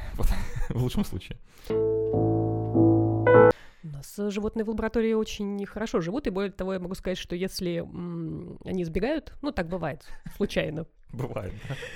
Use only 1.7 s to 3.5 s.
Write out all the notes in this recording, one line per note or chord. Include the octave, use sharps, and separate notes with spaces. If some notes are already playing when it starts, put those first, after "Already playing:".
Already playing: A1 A2 E3 A3 A4
A1 A2 E3
A1 A2 E3
B4
A2 E3 A3 A4